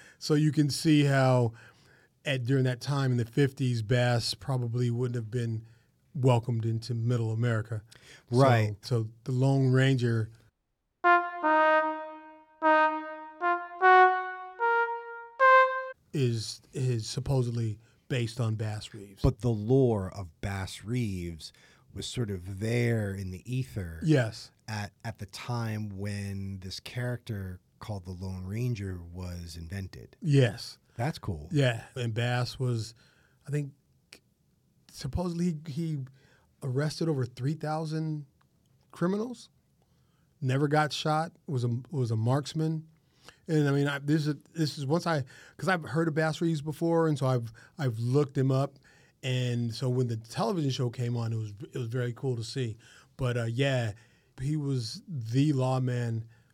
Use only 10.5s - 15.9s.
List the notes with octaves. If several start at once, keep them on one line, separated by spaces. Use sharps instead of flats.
F4
D#4
D#4
F4
F#4
A#4
C5